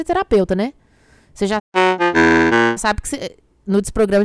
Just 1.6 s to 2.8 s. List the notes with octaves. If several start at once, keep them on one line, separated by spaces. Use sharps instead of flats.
F#3
F3
E2
A#2